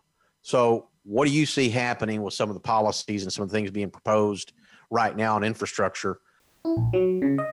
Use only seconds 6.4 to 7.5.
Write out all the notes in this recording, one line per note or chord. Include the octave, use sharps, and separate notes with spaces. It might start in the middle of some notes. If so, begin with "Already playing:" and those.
E4
A#1
F#3
C#3
D#5